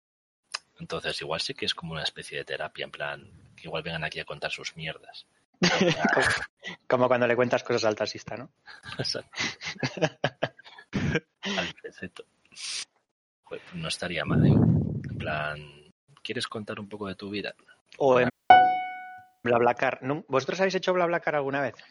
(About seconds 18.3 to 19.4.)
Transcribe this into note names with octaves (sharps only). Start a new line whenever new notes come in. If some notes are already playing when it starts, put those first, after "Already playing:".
F#5